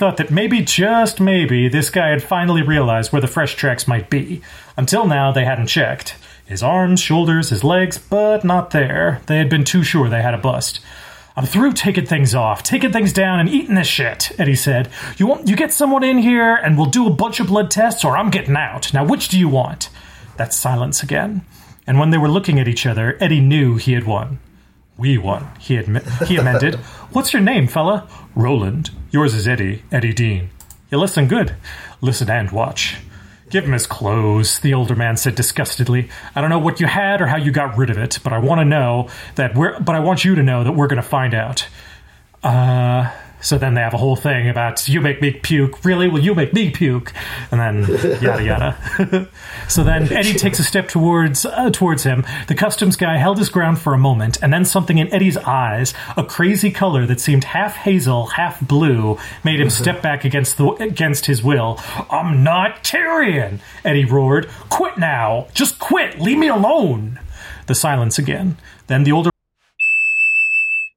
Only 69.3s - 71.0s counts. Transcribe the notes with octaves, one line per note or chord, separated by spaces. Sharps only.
E7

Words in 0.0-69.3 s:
thought that maybe, just maybe, this guy had finally realized where the fresh tracks might be. Until now, they hadn't checked. His arms, shoulders, his legs, but not there. They had been too sure they had a bust. I'm through taking things off, taking things down, and eating this shit, Eddie said. You want you get someone in here and we'll do a bunch of blood tests, or I'm getting out. Now which do you want? That silence again. And when they were looking at each other, Eddie knew he had won. We won, he, admi- he amended. What's your name, fella? Roland. Yours is Eddie, Eddie Dean. You listen good. Listen and watch. Give him his clothes, the older man said disgustedly. I don't know what you had or how you got rid of it, but I want to know that we're but I want you to know that we're going to find out. Uh so then they have a whole thing about you make me puke. Really? Well, you make me puke, and then yada yada. so then Eddie takes a step towards uh, towards him. The customs guy held his ground for a moment, and then something in Eddie's eyes, a crazy color that seemed half hazel, half blue, made him step back against the against his will. I'm not Tyrion, Eddie roared. Quit now! Just quit! Leave me alone! The silence again. Then the older